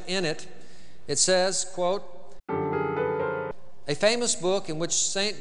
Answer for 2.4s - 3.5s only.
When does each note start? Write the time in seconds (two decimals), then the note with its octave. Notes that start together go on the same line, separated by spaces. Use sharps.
2.49 F#2 D3 F3 G4 A4
2.72 G#4 A#4
2.96 A4 B4
3.19 A#4 C5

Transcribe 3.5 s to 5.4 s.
a famous book in which St.